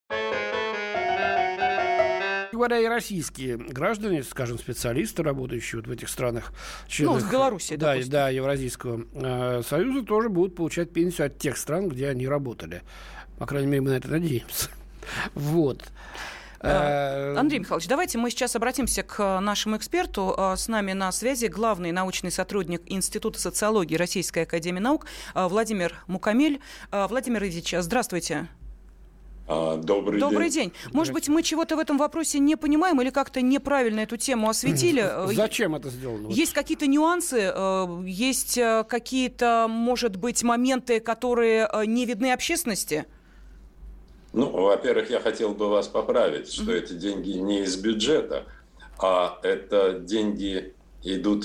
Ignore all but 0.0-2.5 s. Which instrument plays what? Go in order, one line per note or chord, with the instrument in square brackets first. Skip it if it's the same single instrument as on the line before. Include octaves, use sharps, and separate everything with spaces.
[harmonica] A3 [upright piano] C#5
[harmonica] G#3 [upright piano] C5
[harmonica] A3 [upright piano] B4
[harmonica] G#3
[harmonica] F#3 [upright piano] F5
[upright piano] F#5
[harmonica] G3
[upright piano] F5
[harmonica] F#3 [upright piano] F#5
[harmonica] G3
[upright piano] F#5
[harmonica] G3
[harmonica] F#3 [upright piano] F5
[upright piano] E5
[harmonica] G3